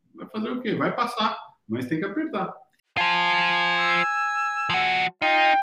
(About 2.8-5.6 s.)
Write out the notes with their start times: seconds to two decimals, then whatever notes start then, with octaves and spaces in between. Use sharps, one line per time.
2.97 F4 C5 G#5 A5
3.77 E6
4.70 F3 F#4
5.22 D#4 F4 G5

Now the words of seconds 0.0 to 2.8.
Vai fazer o quê? Vai passar, mas tem que apertar.